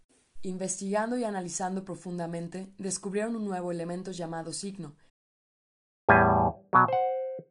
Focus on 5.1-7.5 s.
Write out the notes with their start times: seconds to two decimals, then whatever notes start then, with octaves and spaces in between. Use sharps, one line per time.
6.09 E2 A2 G3 G#5
6.73 B2 F#3
6.88 C5 F#5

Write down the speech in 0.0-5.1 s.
Investigando y analizando profundamente, descubrieron un nuevo elemento llamado signo,